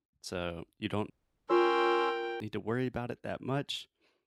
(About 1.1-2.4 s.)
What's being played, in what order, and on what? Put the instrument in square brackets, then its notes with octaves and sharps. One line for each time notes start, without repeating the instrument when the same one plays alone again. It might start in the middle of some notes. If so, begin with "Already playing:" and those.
[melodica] C#4 C6 E6 [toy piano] F4 C#5 [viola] A#4 G5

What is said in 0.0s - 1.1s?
So you don't